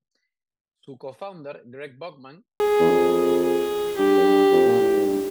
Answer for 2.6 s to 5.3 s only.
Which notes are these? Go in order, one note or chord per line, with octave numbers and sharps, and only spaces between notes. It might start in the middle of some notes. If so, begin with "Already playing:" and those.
Already playing: G#4
E2
F2
G#4
G2 G4
F#2
G2
F2
A#2
A2
G#2
G2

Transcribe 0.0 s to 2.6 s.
Su co-founder, Greg Buckman,